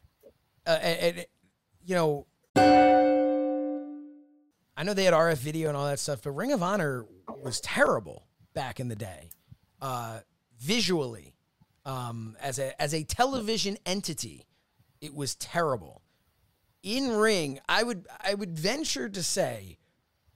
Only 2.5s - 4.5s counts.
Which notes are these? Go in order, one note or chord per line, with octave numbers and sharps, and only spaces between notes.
D4 C5 F#5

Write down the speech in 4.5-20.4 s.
I know they had RF video and all that stuff, but Ring of Honor was terrible back in the day, uh, visually, um, as a as a television entity, it was terrible. In ring, I would I would venture to say